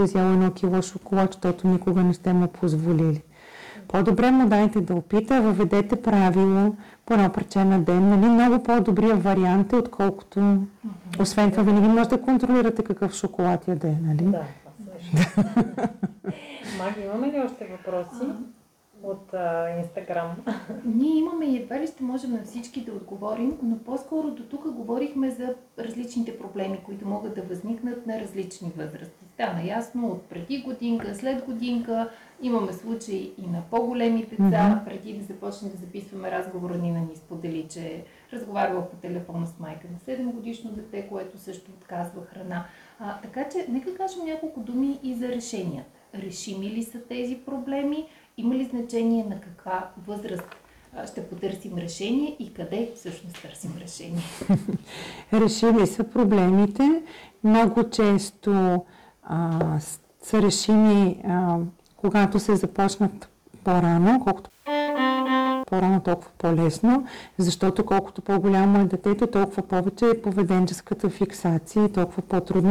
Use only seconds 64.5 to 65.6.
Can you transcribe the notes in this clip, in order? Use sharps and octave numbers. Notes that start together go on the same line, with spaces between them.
D4
C4
C4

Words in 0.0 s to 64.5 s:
е изяло едно кило шоколад, защото никога не сте му позволили. По-добре му дайте да опита, въведете правило по едно парче на ден. Нали, много по-добрия вариант е, отколкото... Освен това, винаги може да контролирате какъв шоколад яде, нали? Да, това също. Маги, имаме ли още въпроси от Инстаграм? Ние имаме и едва ли ще можем на всички да отговорим, но по-скоро до тук говорихме за различните проблеми, които могат да възникнат на различни възрасти. Стана ясно от преди годинка, след годинка, имаме случаи и на по-големи деца. Mm-hmm. Преди да започнем да записваме разговора, Нина ни сподели, че е разговаряла по телефона с майка на 7 годишно дете, което също отказва храна. А, така че, нека кажем няколко думи и за решенията. Решими ли са тези проблеми? Има ли значение на каква възраст ще потърсим решение и къде всъщност търсим решение? Решими са проблемите. Много често а, са решими, а, когато се започнат по-рано, колкото